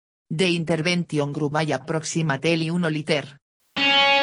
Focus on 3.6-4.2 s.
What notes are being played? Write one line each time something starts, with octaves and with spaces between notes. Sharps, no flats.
C#4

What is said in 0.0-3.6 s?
the intervention group by approximately 1 liter.